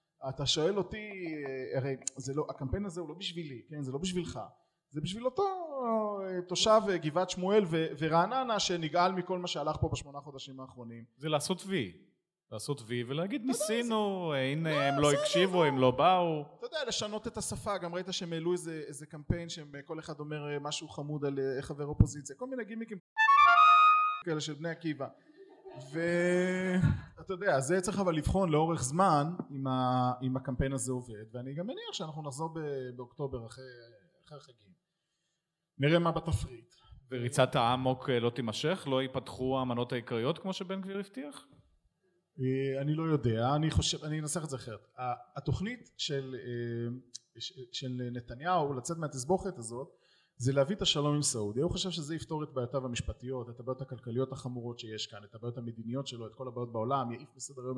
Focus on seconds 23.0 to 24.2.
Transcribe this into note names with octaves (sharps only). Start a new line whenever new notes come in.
A5
C#6
D6
F5
D#6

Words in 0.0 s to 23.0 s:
אתה שואל אותי אה, הרי זה לא הקמפיין הזה הוא לא בשבילי כן? זה לא בשבילך. זה בשביל אותו אה, תושב גבעת שמואל ורעננה שנגעל מכל מה שהלך פה בשמונה חודשים האחרונים. זה לעשות וי לעשות וי ולהגיד ניסינו, הנה לא, הם לא הקשיבו, הם לא באו. אתה יודע, לשנות את השפה, גם ראית שהם העלו איזה קמפיין שכל אחד אומר אה, משהו חמוד על אה, חבר אופוזיציה, כל מיני גימיקים